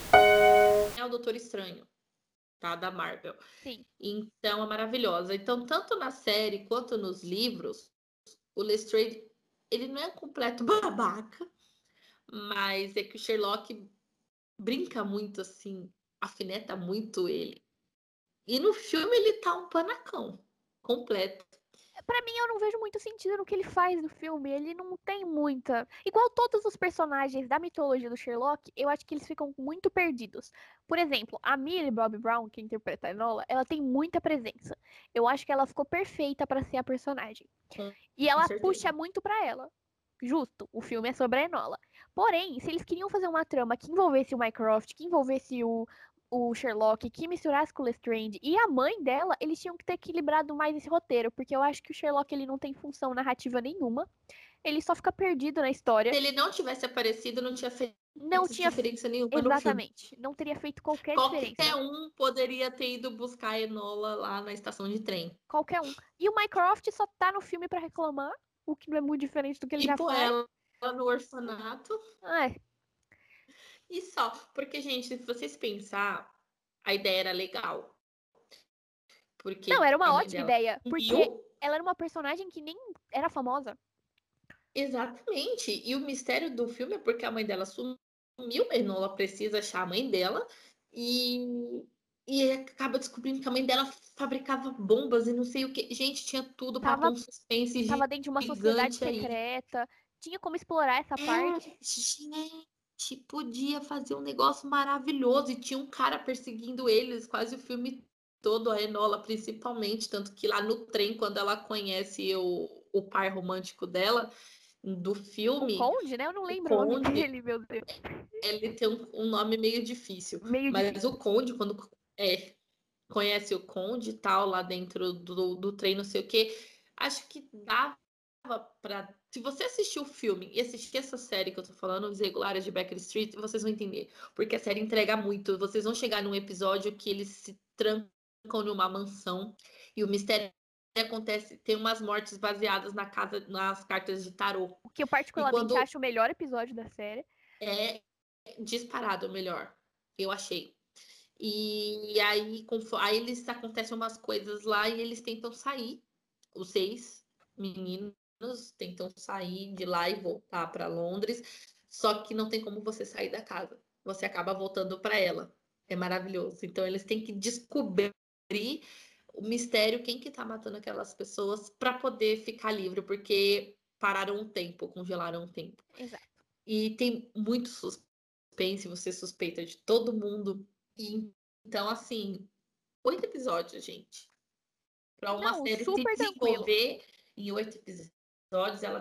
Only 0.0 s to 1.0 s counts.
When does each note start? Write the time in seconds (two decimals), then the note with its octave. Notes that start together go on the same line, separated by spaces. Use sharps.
0.13 G#3 F#5